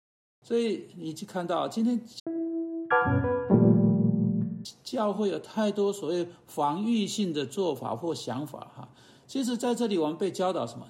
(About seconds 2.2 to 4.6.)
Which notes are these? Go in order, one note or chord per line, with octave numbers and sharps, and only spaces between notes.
E4
B4 F#5 A5 D6 F6 G#6
E2 G2 B2 C#4
B4
A#2 D#3 F3 G3 A3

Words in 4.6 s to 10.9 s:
教会有太多所谓防御性的做法或想法哈。其实在这里我们被教导什么？